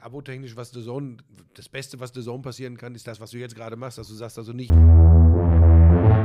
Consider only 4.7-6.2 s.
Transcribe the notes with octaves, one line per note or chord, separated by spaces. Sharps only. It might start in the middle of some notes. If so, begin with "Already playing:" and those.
Already playing: E2
F2
E2
E2
F2
A2